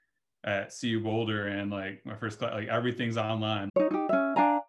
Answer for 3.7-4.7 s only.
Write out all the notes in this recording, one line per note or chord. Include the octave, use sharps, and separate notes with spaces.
D#4 C#5
D#4 G4
C#4 E5
D4 F5 G#5 A#5